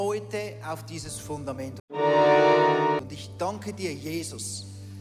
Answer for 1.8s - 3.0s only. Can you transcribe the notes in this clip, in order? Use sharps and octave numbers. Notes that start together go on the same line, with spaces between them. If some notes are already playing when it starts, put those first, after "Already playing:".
D3 D#3 E4 F#4 D5 A#5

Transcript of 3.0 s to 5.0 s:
und ich danke dir, Jesus,